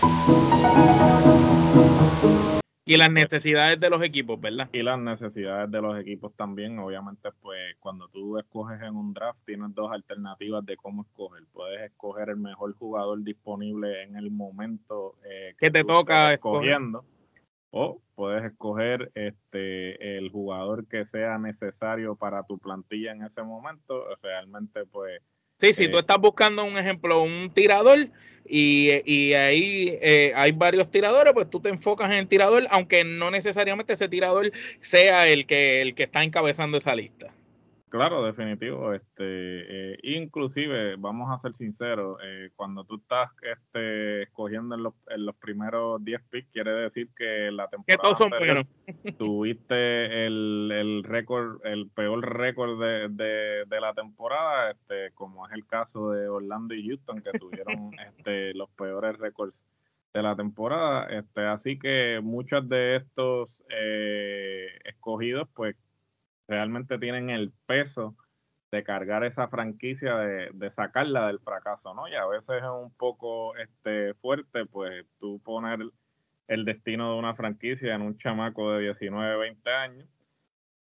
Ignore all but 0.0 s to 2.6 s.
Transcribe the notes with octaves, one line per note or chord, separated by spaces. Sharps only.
E2 B5
C#3 E3 B3 D#4
E2 A#5
F#5
C#3 E3 B3 D#4 G#5
F#5
E2 D#5
C#3 E3 B3 D#4
E2
C#3 E3 B3 D#4
D#2
D#3 G#3 D#4